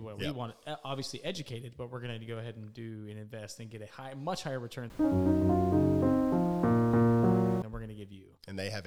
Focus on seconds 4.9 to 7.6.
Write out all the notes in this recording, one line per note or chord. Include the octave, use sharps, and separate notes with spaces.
D#4
C#4
F#2
D#4
F#2
F4
C#3 D#4
C4
F3
A#2
A#2
F#3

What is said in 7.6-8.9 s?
than we're going to give you. and they have